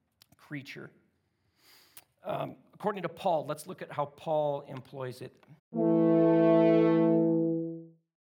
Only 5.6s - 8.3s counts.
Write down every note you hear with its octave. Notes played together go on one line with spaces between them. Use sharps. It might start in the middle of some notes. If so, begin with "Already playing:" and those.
E3 A3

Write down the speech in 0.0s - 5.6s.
creature. Um, according to Paul, let's look at how Paul employs it